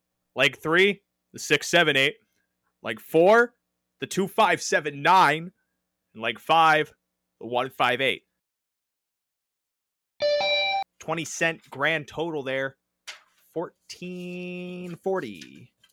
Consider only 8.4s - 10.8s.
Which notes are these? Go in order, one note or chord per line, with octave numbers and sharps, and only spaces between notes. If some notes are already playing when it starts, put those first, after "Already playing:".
D5
G5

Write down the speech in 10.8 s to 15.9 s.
20 cent grand total there 1440